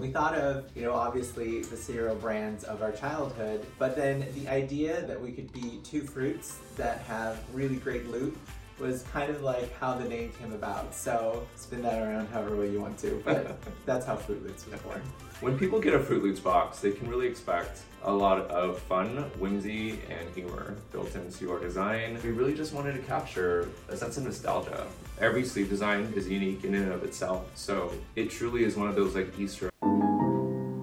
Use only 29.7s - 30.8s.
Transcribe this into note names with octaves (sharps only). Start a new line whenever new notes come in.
G2 D#3 G#3 B3 A5
G#5
C3 E3 G3 A#5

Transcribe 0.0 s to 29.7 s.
we thought of, you know, obviously the cereal brands of our childhood, but then the idea that we could be two fruits that have really great loot was kind of like how the name came about. So spin that around however way you want to, but that's how Fruit Loots was born. When people get a Fruit Loots box, they can really expect a lot of fun, whimsy, and humor built into our design. We really just wanted to capture a sense of nostalgia. Every sleeve design is unique in and of itself, so it truly is one of those like Easter